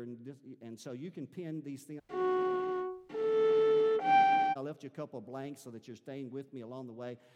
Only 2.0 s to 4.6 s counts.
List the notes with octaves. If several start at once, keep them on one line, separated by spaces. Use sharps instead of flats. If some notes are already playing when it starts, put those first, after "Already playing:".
F#4
A4
G5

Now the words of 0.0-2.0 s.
And, this, and, so you can pin these things.